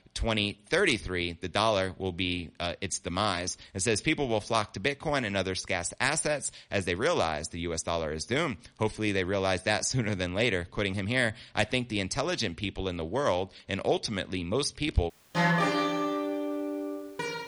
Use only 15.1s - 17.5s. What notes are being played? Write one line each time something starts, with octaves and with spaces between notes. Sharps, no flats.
E3 F#3
D4 G4 D5
A#4